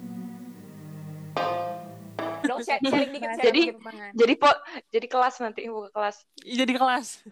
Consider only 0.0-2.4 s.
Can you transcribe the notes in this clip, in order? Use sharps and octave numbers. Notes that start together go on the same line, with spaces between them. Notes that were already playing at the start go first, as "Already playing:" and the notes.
Already playing: A#2 F#3 B3
G#2 D#3 G3
A2 E3 F3 G3
E3